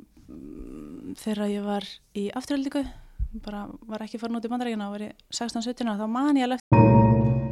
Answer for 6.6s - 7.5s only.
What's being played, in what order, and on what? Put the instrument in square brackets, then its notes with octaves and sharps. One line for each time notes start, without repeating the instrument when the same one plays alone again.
[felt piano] C2 A#2 A3 C#5 A#5 D#7